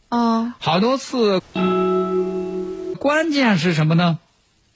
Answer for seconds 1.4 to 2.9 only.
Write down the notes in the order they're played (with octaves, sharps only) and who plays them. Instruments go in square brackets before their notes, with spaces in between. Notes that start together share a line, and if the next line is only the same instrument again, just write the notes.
[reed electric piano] F#3 [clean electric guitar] E4 G#4 E5 [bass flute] F#4